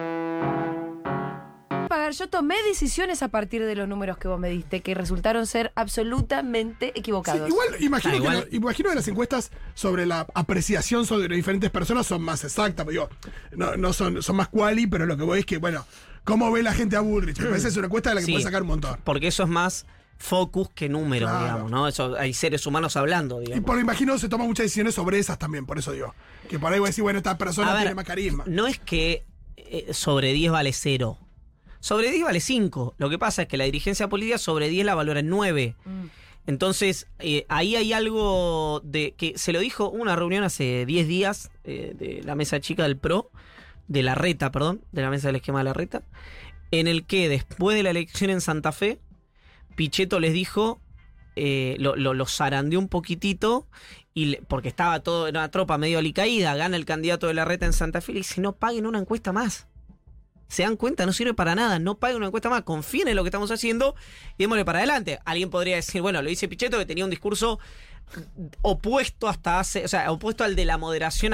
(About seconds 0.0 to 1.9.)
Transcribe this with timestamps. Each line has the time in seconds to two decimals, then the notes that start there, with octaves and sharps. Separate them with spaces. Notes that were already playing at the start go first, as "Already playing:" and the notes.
Already playing: E3
0.40 D2 C#3 F#3
1.05 D2 C#3 F#3
1.71 C#3 F#3